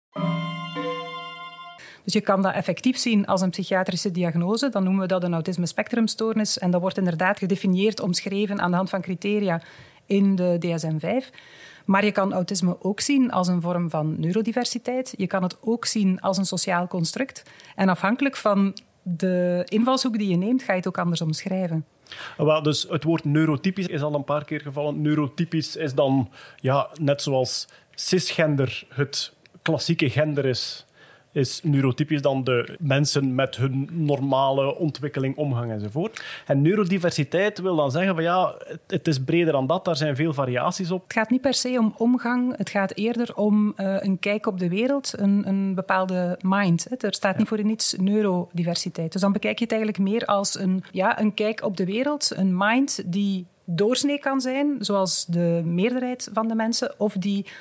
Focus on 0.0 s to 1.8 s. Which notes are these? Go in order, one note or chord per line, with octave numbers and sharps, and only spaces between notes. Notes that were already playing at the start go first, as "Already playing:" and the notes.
E3 F#3 C#4 F5 C6
D4 B4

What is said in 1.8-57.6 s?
Dus je kan dat effectief zien als een psychiatrische diagnose, dan noemen we dat een autisme spectrumstoornis en dat wordt inderdaad gedefinieerd, omschreven aan de hand van criteria in de DSM-5. Maar je kan autisme ook zien als een vorm van neurodiversiteit. Je kan het ook zien als een sociaal construct. En afhankelijk van de invalshoek die je neemt, ga je het ook anders omschrijven. Wel, dus het woord neurotypisch is al een paar keer gevallen. Neurotypisch is dan, ja, net zoals cisgender het klassieke gender is, is neurotypisch dan de mensen met hun normale ontwikkeling, omgang enzovoort. En neurodiversiteit wil dan zeggen van ja, het, het is breder dan dat, daar zijn veel variaties op. Het gaat niet per se om omgang, het gaat eerder om eh, een kijk op de wereld, een, een bepaalde mind. Hè. Er staat niet voor niets neurodiversiteit. Dus dan bekijk je het eigenlijk meer als een, ja, een kijk op de wereld, een mind die doorsnee kan zijn, zoals de meerderheid van de mensen, of die